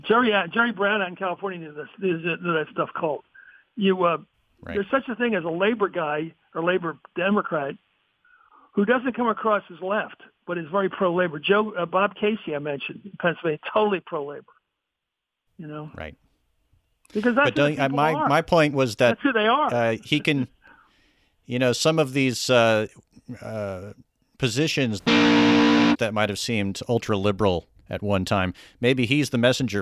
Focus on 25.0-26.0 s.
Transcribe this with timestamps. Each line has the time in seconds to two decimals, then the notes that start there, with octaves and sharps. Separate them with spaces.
25.08 A#3 D4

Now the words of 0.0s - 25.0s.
Jerry uh, Jerry Brown out in California knew, this, knew that stuff cold. You uh, right. there's such a thing as a labor guy or labor Democrat who doesn't come across as left, but is very pro-labor. Joe uh, Bob Casey, I mentioned, in Pennsylvania, totally pro-labor. You know, right? Because that's but who uh, my are. my point was that that's who they are. Uh, he can you know, some of these uh, uh, positions